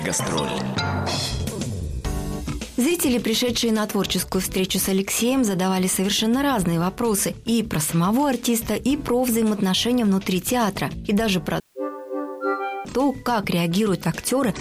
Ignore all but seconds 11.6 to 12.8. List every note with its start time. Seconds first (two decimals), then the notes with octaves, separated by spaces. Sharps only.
11.75 D4 G4 C5
12.07 D4 G4 C5
12.41 D4 G4 C5 F6
12.57 G5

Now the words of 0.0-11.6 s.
гастроль. Зрители, пришедшие на творческую встречу с Алексеем, задавали совершенно разные вопросы и про самого артиста, и про взаимоотношения внутри театра, и даже про